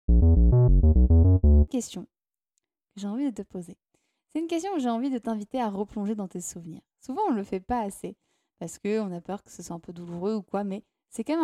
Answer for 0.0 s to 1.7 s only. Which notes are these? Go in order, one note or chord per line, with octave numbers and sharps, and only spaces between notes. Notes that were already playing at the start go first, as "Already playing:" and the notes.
A#1
E2
A#1
B2
F#1
D#2
B1
E2
F#2
D2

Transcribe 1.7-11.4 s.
question que j'ai envie de te poser, c'est une question où j'ai envie de t'inviter à replonger dans tes souvenirs. Souvent on ne le fait pas assez parce qu'on a peur que ce soit un peu douloureux ou quoi, mais c'est quand même